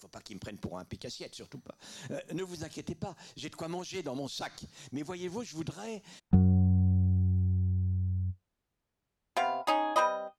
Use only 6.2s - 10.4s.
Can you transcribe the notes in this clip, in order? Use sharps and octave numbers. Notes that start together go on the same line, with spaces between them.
F#2 F#3
C3 B3 F5
C#4 D#4 G#4
G3 C4 B4 D#5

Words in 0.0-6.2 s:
faut pas qu'il me prenne pour un pic-assiette, surtout pas. Euh, ne vous inquiétez pas. J'ai de quoi manger dans mon sac. Mais voyez-vous, je voudrais